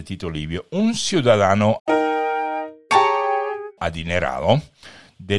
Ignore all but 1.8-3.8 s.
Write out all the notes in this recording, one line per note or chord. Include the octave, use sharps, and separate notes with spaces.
D#4 A#4 G5
G4 G#4 C#5 A5 A#5 C#7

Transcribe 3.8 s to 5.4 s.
adinerado de